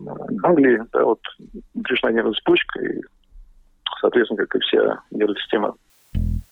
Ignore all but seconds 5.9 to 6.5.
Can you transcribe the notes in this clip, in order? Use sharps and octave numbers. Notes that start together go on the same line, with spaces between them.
E1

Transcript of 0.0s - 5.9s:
ганглии, да, вот брюшная нервная цепочка, и, соответственно, как и вся нервная система